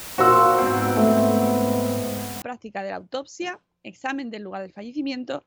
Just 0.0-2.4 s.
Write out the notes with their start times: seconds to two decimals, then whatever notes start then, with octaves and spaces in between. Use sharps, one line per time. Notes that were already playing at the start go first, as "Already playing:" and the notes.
0.18 A#2 F#4 C5 F5 C6 E6
0.58 G#2 B3 C4 F#5
0.96 A3